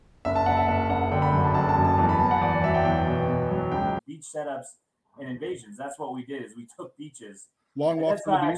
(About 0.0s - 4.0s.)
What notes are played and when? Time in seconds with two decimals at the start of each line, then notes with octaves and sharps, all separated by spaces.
0.25 F#1 E5
0.36 A5
0.46 F#1 F#5
0.57 E5
0.68 F#1 E5
0.90 F#1 F#5
1.11 D3 G5
1.22 B5
1.33 F#2
1.44 A5
1.54 F#1 A5
1.69 A5
1.77 F#2
1.84 A5
1.98 E2 A5
2.09 B5
2.20 E2 A5
2.31 F#5
2.41 E2 D5
2.53 D5
2.63 F#3 E5
2.74 G5
2.85 E2 G5
3.06 B2
3.28 B2
3.50 F#3
3.72 C#2 G5